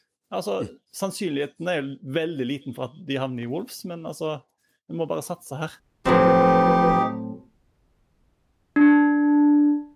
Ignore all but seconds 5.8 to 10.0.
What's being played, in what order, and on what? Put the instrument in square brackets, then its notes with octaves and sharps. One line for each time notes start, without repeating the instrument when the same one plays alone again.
[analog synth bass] D1 [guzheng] A2 F#3 C4 [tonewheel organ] F3 B4 [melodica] D#4 G4
[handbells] D4